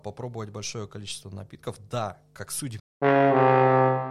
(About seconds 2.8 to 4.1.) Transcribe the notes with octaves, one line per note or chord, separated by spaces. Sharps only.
C#3
C3